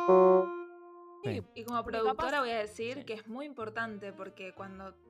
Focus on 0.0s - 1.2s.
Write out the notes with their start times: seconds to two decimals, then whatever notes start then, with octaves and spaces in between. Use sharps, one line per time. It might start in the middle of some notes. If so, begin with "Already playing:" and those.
Already playing: F4
0.08 F#3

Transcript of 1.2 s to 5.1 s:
sé. Y como productora capaz- voy a decir sí. que es muy importante porque cuando